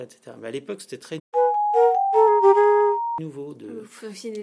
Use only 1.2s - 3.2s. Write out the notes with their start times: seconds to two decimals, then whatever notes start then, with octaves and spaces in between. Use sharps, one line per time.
1.34 B4 G#5
1.54 G#5
1.74 A#4 F#5
1.95 G5
2.14 A4 A#5
2.28 G#4
2.42 G4
2.55 G#4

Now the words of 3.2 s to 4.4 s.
nouveau. De... Vous fonctionnez